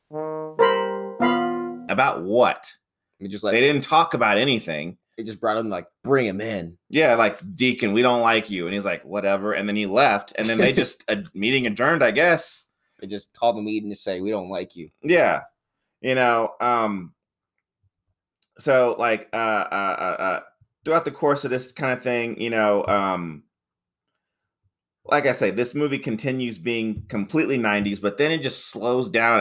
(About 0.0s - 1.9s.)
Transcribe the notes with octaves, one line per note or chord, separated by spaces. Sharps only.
D#3
G3 A#4 C5 B5
B3 F4 F5 B5